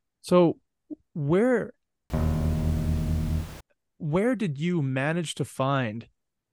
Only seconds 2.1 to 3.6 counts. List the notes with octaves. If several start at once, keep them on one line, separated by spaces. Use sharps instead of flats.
E1 D#2